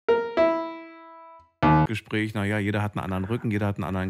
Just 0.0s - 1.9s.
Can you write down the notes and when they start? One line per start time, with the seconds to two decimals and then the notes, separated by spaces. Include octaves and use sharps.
0.08 A#4
0.37 E4
1.63 D#2